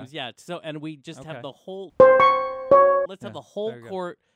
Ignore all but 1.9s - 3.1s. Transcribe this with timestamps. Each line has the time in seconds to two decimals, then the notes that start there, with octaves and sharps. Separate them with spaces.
2.00 C5
2.20 C#6
2.71 C#5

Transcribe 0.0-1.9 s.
times. Yeah. So, and we just Okay. have the whole.